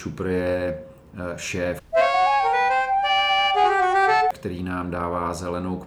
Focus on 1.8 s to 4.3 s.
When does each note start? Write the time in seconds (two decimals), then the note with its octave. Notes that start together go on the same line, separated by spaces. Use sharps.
1.93 E5
1.96 C5
2.01 C#5 F5
2.14 F#5
2.26 G#5
2.40 A#4 G5
2.53 B4
2.69 C5
3.04 D5
3.56 G#4 F#5
3.64 F#4
3.68 G4 G5
3.79 F#4 F#5
3.91 G4 G5
4.03 A4 F#5